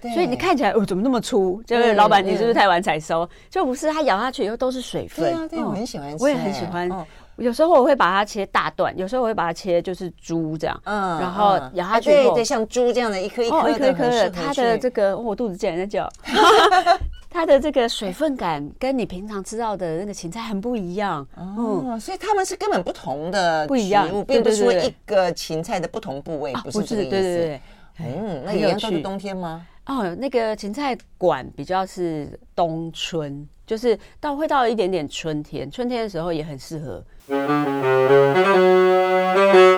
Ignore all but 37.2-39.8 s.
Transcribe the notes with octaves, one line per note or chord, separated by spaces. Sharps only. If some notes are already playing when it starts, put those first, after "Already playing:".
C#3
D3
C#3
C3
C#3
F#3
G3
F#3
G3
F#3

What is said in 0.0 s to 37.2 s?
所以你看起来哦，怎么那么粗？就是老板，你是不是太晚采收？就不是，它咬下去以后都是水分。对啊，对，我很喜欢吃，我也很喜欢。有时候我会把它切大段，有时候我会把它切就是猪这样，嗯，然后咬下去对对，像猪这样的一颗一颗一颗一颗的，它的这个我肚子竟然在叫，它的这个水分感跟你平常吃到的那个芹菜很不一样，哦，所以他们是根本不同的不一样，并不是说一个芹菜的不同部位，不是这个意思，对对对，嗯，那一样都是冬天吗？哦，那个芹菜馆比较是冬春，就是到会到一点点春天，春天的时候也很适合。